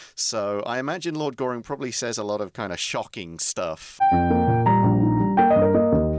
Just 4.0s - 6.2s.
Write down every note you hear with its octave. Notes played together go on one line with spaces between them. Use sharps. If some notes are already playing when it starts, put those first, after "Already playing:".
Already playing: G5
F2
A#3
A#2
G3 A#5
A#1
D#4
G3
A#3 G5
G2 D#5
A#4
A#3 D#5
D#2